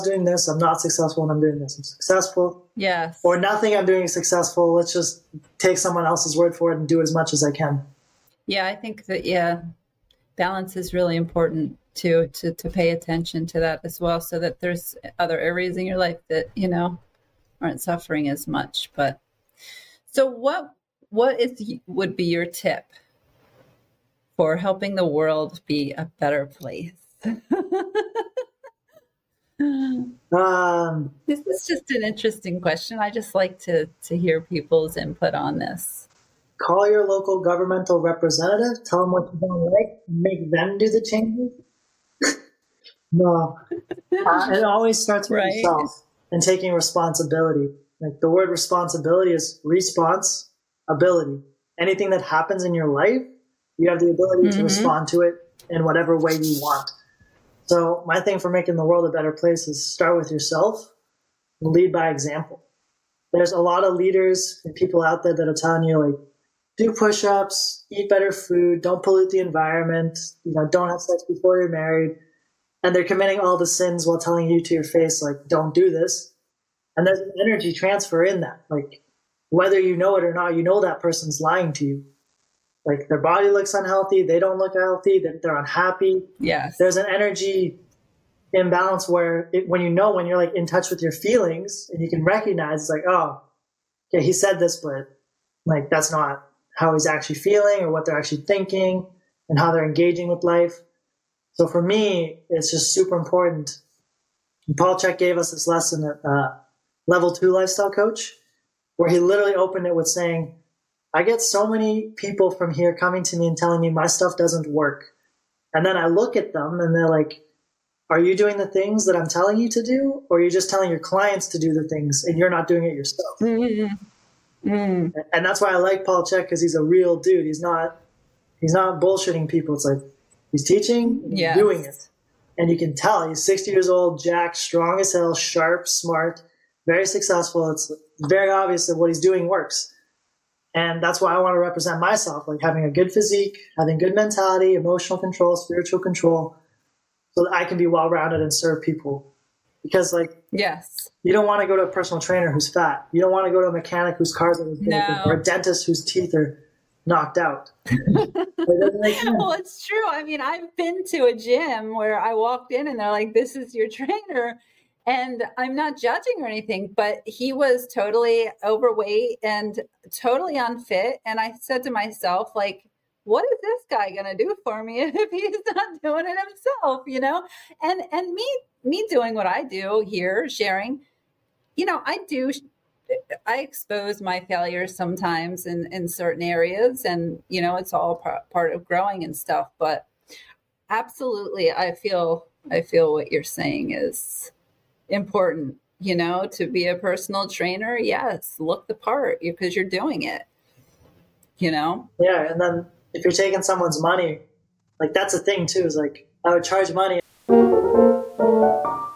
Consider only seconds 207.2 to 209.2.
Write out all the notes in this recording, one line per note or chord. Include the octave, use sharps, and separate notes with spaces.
A#3 G4
F#4
F#4 A4
G4 A#4
A#3 A4 C5
A3 A#4 D5
D5 F#5
A#5 D6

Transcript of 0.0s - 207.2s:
doing this. I'm not successful when I'm doing this. I'm successful yes. or nothing I'm doing is successful. Let's just take someone else's word for it and do as much as I can. Yeah, I think that yeah, balance is really important to to to pay attention to that as well, so that there's other areas in your life that you know aren't suffering as much. But so what what is would be your tip for helping the world be a better place? Um, this is just an interesting question. I just like to to hear people's input on this. call your local governmental representative, tell them what you don't like, make them do the changes. no, uh, it always starts with Right. yourself and taking responsibility. Like the word responsibility is response ability. Anything that happens in your life, you have the ability to Mhm. respond to it in whatever way you want. So my thing for making the world a better place is start with yourself lead by example. There's a lot of leaders and people out there that are telling you like, do push-ups, eat better food, don't pollute the environment, you know, don't have sex before you're married. And they're committing all the sins while telling you to your face, like, don't do this. And there's an energy transfer in that. Like, whether you know it or not, you know that person's lying to you. Like, their body looks unhealthy, they don't look healthy, they're, they're unhappy. Yes. There's an energy imbalance where it, when you know, when you're like in touch with your feelings and you can recognize, it's like, oh, okay, he said this, but like, that's not how he's actually feeling or what they're actually thinking and how they're engaging with life. So for me, it's just super important. And Paul Chek gave us this lesson at uh, level two lifestyle coach. where he literally opened it with saying, I get so many people from here coming to me and telling me my stuff doesn't work. And then I look at them and they're like, Are you doing the things that I'm telling you to do? Or are you just telling your clients to do the things and you're not doing it yourself? Mm-hmm. Mm. And that's why I like Paul Chek because he's a real dude. He's not he's not bullshitting people. It's like he's teaching, yes. doing it. And you can tell he's 60 years old, jack, strong as hell, sharp, smart, very successful. It's very obvious that what he's doing works. And that's why I want to represent myself, like having a good physique, having good mentality, emotional control, spiritual control, so that I can be well rounded and serve people. Because, like, yes, you don't want to go to a personal trainer who's fat. You don't want to go to a mechanic whose car's are no. or a dentist whose teeth are knocked out. well, it's true. I mean, I've been to a gym where I walked in and they're like, "This is your trainer." And I'm not judging or anything, but he was totally overweight and totally unfit. And I said to myself, like, what is this guy going to do for me if he's not doing it himself, you know? And and me me doing what I do here, sharing, you know, I do I expose my failures sometimes in in certain areas and you know, it's all part of growing and stuff, but absolutely I feel I feel what you're saying is important, you know, to be a personal trainer. Yes, look the part because you're doing it, you know? Yeah. And then if you're taking someone's money, like that's the thing too, is like I would charge money.